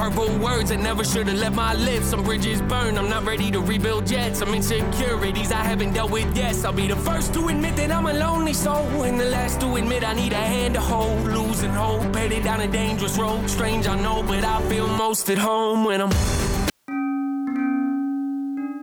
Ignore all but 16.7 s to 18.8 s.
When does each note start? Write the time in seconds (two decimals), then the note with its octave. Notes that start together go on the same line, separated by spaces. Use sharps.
16.88 C#4
17.47 B3
17.56 C#4
18.57 D4